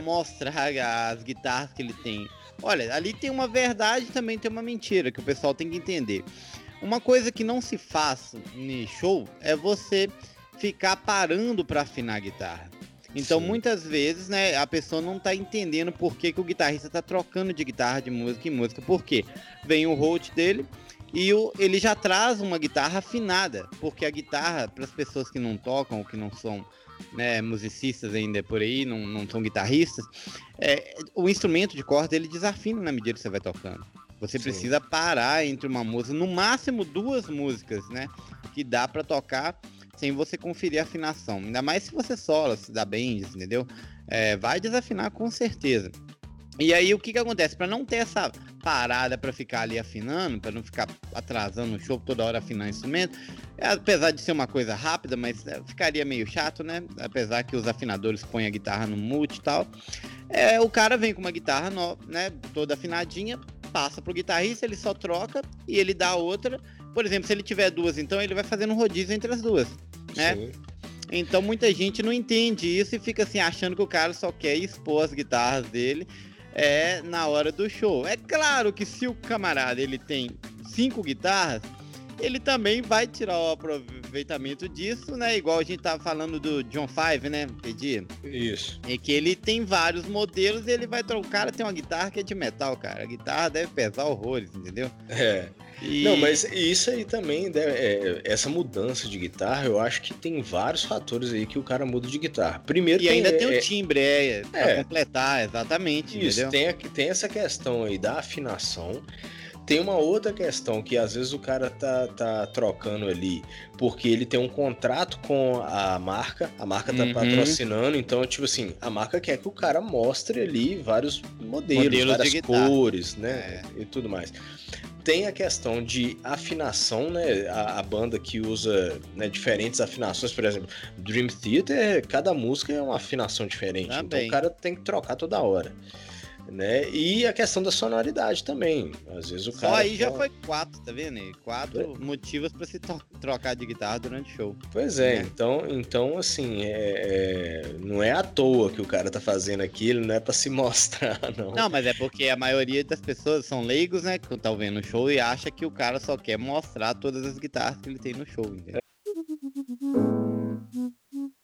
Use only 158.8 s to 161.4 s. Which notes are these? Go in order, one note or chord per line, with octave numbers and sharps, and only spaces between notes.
G#4
E4
D#4
C#4
C#4
B3
C#4
A2 G#3 B3
B3
C#4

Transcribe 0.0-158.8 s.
mostrar as guitarras que ele tem. Olha, ali tem uma verdade também tem uma mentira que o pessoal tem que entender. Uma coisa que não se faz em show é você ficar parando para afinar a guitarra. Então, Sim. muitas vezes, né, a pessoa não tá entendendo por que, que o guitarrista tá trocando de guitarra de música em música. Por quê? Vem o Holt dele, e o, ele já traz uma guitarra afinada, porque a guitarra, para as pessoas que não tocam ou que não são né, musicistas ainda por aí, não, não são guitarristas, é, o instrumento de corda ele desafina na medida que você vai tocando. Você Sim. precisa parar entre uma música, no máximo duas músicas, né? Que dá para tocar sem você conferir a afinação. Ainda mais se você sola, se dá bem, entendeu? É, vai desafinar com certeza. E aí o que que acontece? Para não ter essa parada para ficar ali afinando, para não ficar atrasando o show toda hora afinar o instrumento, é, apesar de ser uma coisa rápida, mas é, ficaria meio chato, né? Apesar que os afinadores põem a guitarra no mute e tal. É, o cara vem com uma guitarra no, né, toda afinadinha, passa pro guitarrista, ele só troca e ele dá outra. Por exemplo, se ele tiver duas, então ele vai fazendo um rodízio entre as duas, né? Sim. Então muita gente não entende isso e fica assim achando que o cara só quer expor as guitarras dele é na hora do show. É claro que se o camarada ele tem cinco guitarras, ele também vai tirar o aproveitamento disso, né? Igual a gente tava falando do John Five, né? Pedir. Isso. É que ele tem vários modelos e ele vai trocar. O cara tem uma guitarra que é de metal, cara. A guitarra deve pesar horrores, entendeu? É. E... Não, mas isso aí também, deve, é, essa mudança de guitarra, eu acho que tem vários fatores aí que o cara muda de guitarra. Primeiro E tem, ainda tem o é, timbre, é, pra é, completar, exatamente. Isso, entendeu? Tem, tem essa questão aí da afinação. Tem uma outra questão que às vezes o cara tá, tá trocando ali porque ele tem um contrato com a marca, a marca tá uhum. patrocinando, então, tipo assim, a marca quer que o cara mostre ali vários modelos, modelos várias cores, né? É. E tudo mais. Tem a questão de afinação, né? A, a banda que usa né, diferentes afinações, por exemplo, Dream Theater, cada música é uma afinação diferente. Então o cara tem que trocar toda hora. Né? E a questão da sonoridade também. Às vezes o Só cara. aí já foi quatro, tá vendo? Quatro motivos pra se trocar de guitarra durante o show. Pois é, né? então, então assim, é, é- não é à toa que o cara tá fazendo aquilo, não é pra se mostrar, não. Não, mas é porque a maioria das pessoas são leigos, né? Que estão vendo o show e acha que o cara só quer mostrar todas as guitarras que ele tem no show, entendeu?